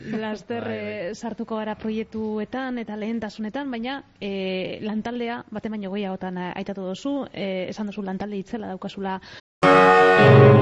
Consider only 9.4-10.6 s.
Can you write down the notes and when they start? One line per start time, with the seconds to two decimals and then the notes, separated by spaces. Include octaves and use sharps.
9.63 F#2 F#4
10.19 A2 C3 D#3 G#3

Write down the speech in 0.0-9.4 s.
laster Bai, bai. eh, sartuko gara proiektuetan eta lehentasunetan, baina eh, lantaldea bate baino gehiagotan eh, aitatu duzu, eh, esan duzu lantalde itzela daukazula